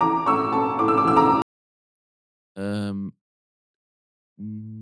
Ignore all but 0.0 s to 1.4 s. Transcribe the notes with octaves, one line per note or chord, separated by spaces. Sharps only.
E3 A#5 D6
A2 C#6 E6
A2 A5 C#6
A2 D6
E6
D6
E3 E6
A#5 D6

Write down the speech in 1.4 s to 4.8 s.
ähm,